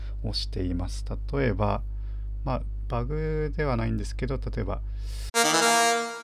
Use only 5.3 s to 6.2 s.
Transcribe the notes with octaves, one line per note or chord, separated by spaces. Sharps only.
A#3
D#3
E3
A#3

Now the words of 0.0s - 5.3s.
をしています。例えば、まあバグではないんですけど、例えば